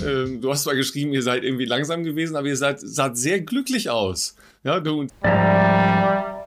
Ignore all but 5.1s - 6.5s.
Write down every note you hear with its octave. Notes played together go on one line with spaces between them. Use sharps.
G#2 F3 G3 D5 E5 A#5